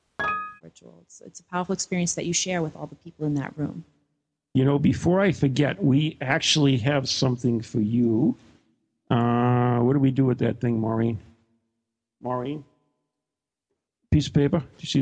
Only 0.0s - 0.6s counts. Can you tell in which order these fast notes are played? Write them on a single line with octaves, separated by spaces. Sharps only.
G#6 D#6 D#7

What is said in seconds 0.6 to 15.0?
ritual. It's it's a powerful experience that you share with all the people in that room. You know, before I forget, we actually have something for you. Uh, what do we do with that thing, Maureen? Maureen? Piece of paper? Do you see